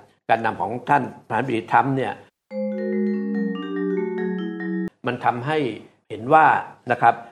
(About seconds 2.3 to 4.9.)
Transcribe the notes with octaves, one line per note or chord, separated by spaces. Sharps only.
G#3 C5
F#4
A#4
G#3
A#4
C#4
F#3 A#4
D4
G4
F#3
F#4
A3
F#3 G#4
E4
F#3